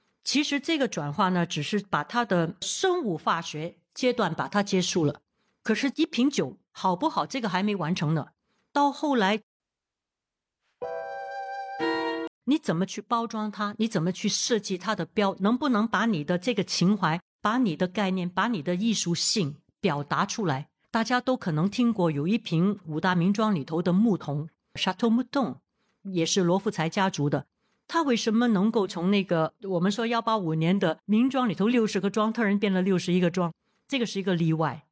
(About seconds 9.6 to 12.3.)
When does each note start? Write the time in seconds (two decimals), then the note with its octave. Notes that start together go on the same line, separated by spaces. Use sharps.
10.82 B4 C#5 E5 G5
11.80 E4 F#4 A#4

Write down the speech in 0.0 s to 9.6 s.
其实这个转化呢，只是把它的生物化学阶段把它结束了。可是，一瓶酒好不好，这个还没完成呢。到后来，